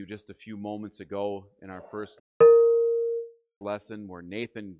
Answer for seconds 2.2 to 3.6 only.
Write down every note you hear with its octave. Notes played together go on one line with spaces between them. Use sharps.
A#4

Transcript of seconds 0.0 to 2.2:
just a few moments ago in our first